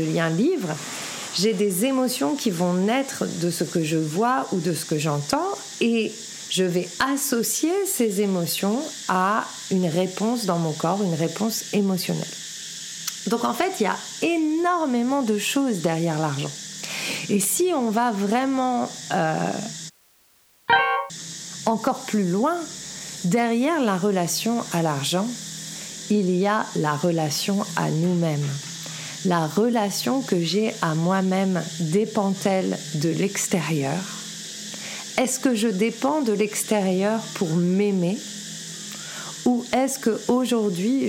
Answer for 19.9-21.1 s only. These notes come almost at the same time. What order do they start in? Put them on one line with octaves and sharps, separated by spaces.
A#4 G5 C5 C#5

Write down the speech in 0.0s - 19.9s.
lis un livre, j'ai des émotions qui vont naître de ce que je vois ou de ce que j'entends et je vais associer ces émotions à une réponse dans mon corps, une réponse émotionnelle. Donc en fait, il y a énormément de choses derrière l'argent. Et si on va vraiment euh,